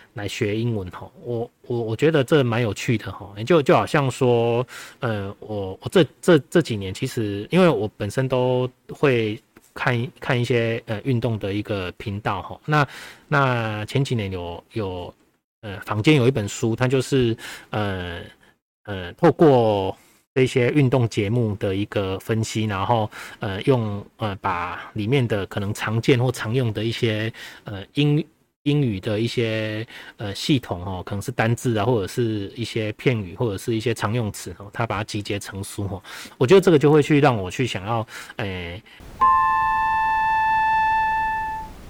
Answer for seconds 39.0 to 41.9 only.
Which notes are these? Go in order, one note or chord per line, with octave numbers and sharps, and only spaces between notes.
A5 C6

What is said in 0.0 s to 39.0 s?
来学英文，哈，我我我觉得这蛮有趣的，哈，就就好像说，呃，我我这这这几年其实因为我本身都会。看一看一些呃运动的一个频道哈，那那前几年有有呃坊间有一本书，它就是呃呃透过这些运动节目的一个分析，然后呃用呃把里面的可能常见或常用的一些呃英英语的一些呃系统哦，可能是单字啊，或者是一些片语，或者是一些常用词哦，它把它集结成书哦，我觉得这个就会去让我去想要诶。